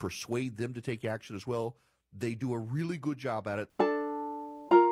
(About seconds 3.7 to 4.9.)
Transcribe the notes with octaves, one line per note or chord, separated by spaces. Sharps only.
D4 A4 A5
F4 A#4 A#5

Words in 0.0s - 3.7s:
persuade them to take action as well. They do a really good job at it.